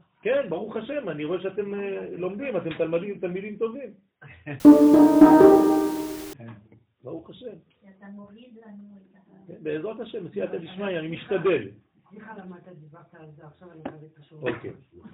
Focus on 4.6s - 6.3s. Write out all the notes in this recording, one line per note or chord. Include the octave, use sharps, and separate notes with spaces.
D4
D#4
D#4
G4